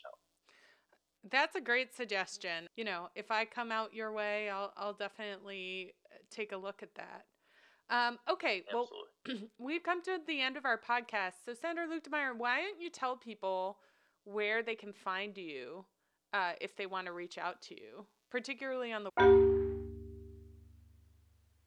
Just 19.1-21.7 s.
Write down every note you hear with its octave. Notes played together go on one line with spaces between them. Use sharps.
D2 G2 A#3 G4